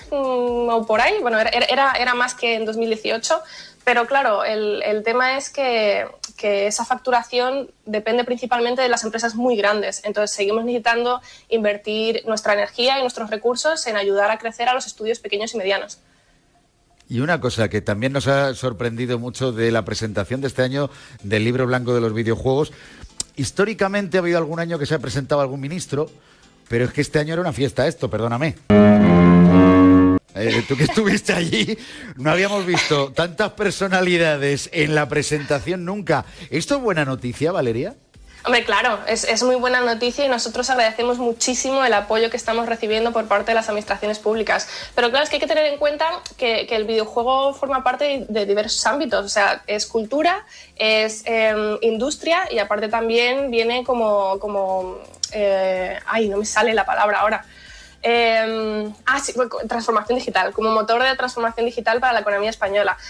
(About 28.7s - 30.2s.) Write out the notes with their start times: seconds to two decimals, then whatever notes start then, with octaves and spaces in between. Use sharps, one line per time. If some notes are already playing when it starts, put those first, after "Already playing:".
Already playing: G#2
29.01 F2
29.50 F#2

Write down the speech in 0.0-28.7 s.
mm, o por ahí, bueno, era, más que en 2018, pero claro, el tema es que, que esa facturación depende principalmente de las empresas muy grandes, entonces seguimos necesitando invertir nuestra energía y nuestros recursos en ayudar a crecer a los estudios pequeños y medianos. Y una cosa que también nos ha sorprendido mucho de la presentación de este año del libro blanco de los videojuegos. Históricamente ha habido algún año que se ha presentado algún ministro, pero es que este año era una fiesta esto, perdóname.